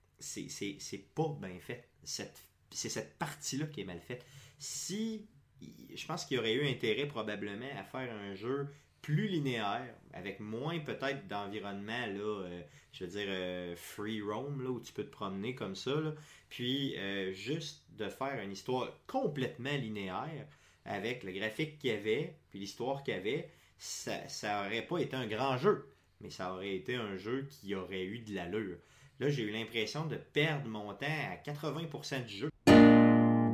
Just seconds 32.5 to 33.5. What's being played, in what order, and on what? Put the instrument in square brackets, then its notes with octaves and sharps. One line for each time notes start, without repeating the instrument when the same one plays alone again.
[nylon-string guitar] A#2 G#3 D4 F4